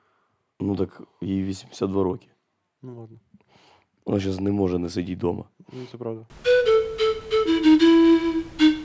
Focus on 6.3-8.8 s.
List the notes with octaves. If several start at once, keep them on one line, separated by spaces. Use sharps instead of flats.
B4
A4
A4
A4
E4
D#4
E4
D#4